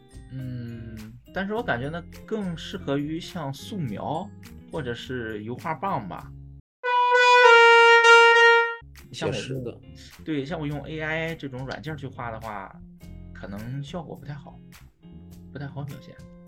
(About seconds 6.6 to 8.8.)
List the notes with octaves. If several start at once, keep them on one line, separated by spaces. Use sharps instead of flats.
B4
B4
A#4
A#4
A#4